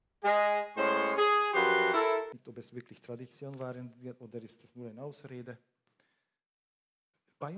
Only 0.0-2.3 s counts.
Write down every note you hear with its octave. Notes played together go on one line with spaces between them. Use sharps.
G#3 G#4
A2 G#3 C#4 C5 C#5 C6
G#4
F#2 F3 F#4 G4 B4 C6
E4 A4 A#4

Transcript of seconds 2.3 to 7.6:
nicht, ob es wirklich Tradition war oder ist das nur eine Ausrede. Bei